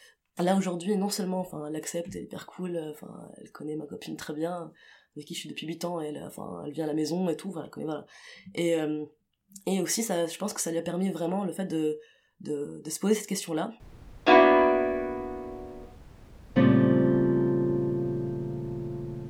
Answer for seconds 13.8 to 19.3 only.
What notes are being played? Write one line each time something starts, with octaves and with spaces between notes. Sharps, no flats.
A#3 B3 D4 E4 F#4
A#2 C#3 F3 G3 A3 C4